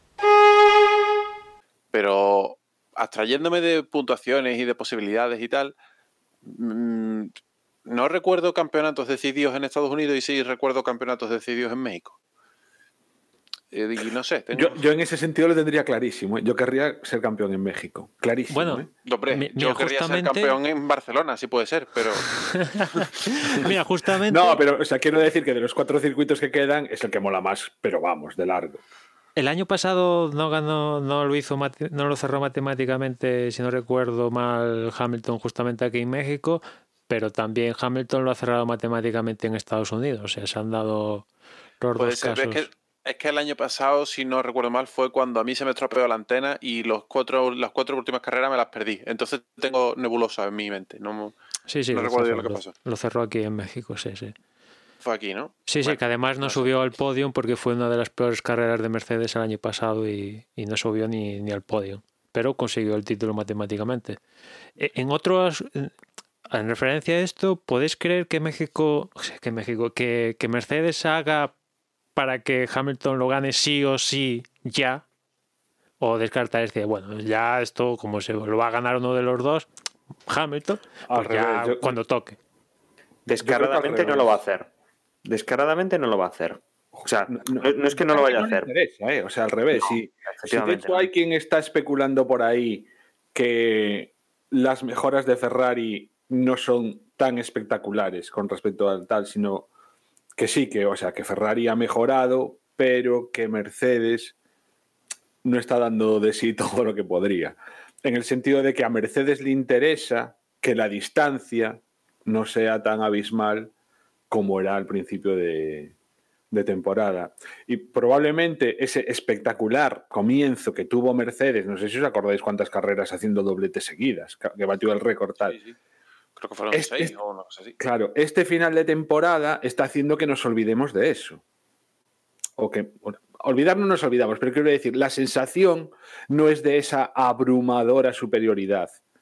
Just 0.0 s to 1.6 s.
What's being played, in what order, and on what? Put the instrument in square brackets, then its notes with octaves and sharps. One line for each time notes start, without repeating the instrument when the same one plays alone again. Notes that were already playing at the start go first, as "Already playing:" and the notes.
[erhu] G#4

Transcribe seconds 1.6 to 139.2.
Pero abstrayéndome de puntuaciones y de posibilidades y tal, Mm, no recuerdo campeonatos decididos en Estados Unidos y sí recuerdo campeonatos decididos en México. Eh, y no sé. Tengo... Yo, yo, en ese sentido lo tendría clarísimo. ¿eh? Yo querría ser campeón en México. Clarísimo. Bueno, ¿eh? Yo querría justamente... ser campeón en Barcelona, si puede ser, pero. mira, justamente. No, pero o sea, quiero decir que de los cuatro circuitos que quedan es el que mola más, pero vamos, de largo. El año pasado no ganó, no lo hizo, no lo cerró matemáticamente, si no recuerdo mal, Hamilton justamente aquí en México, pero también Hamilton lo ha cerrado matemáticamente en Estados Unidos. O sea, se han dado los Puede dos ser, casos. Es que, es que el año pasado, si no recuerdo mal, fue cuando a mí se me estropeó la antena y los cuatro, las cuatro últimas carreras me las perdí. Entonces tengo nebulosa en mi mente. No, sí, sí, no recuerdo cerró, bien lo que pasó. Lo cerró aquí en México, sí, sí. Fue aquí, ¿no? Sí, bueno, sí, que además no, no subió sé. al podio porque fue una de las peores carreras de Mercedes el año pasado y, y no subió ni, ni, al podio. Pero consiguió el título matemáticamente. E, En otros, en referencia a esto, ¿podéis creer que México, que México, que, que Mercedes haga para que Hamilton lo gane sí o sí ya? O descartar este, bueno, ya esto, como se lo va a ganar uno de los dos, Hamilton, pues ya revés, yo- cuando toque. Descaradamente no lo va a hacer. Descaradamente no lo va a hacer. O sea, no, es que no lo vaya a hacer. interesa, ¿eh? O sea, al revés. No, si, si de hecho hay quien está especulando por ahí que las mejoras de Ferrari no son tan espectaculares con respecto al tal, sino que sí, que, o sea, que Ferrari ha mejorado, pero que Mercedes no está dando de sí todo lo que podría. En el sentido de que a Mercedes le interesa que la distancia no sea tan abismal como era al principio de, de temporada. Y probablemente ese espectacular comienzo que tuvo Mercedes, no sé si os acordáis cuántas carreras haciendo dobletes seguidas, que batió el récord tal. Sí, sí. Creo que fueron Es- seis o. Claro, este final de temporada está haciendo que nos olvidemos de eso. O que bueno, olvidar no nos olvidamos, pero quiero decir, la sensación no es de esa abrumadora superioridad.